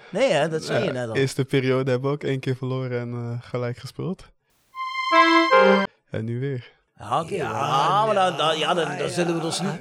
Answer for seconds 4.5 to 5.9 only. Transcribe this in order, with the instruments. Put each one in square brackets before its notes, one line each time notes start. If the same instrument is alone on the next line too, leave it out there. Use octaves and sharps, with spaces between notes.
[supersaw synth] C6
[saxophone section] E4
[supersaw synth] G3 G6 [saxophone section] G#4 A#4 C5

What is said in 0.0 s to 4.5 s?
Nee, hè, dat zei je net al. eerste periode hebben we ook één keer verloren en eh, gelijk gespeeld.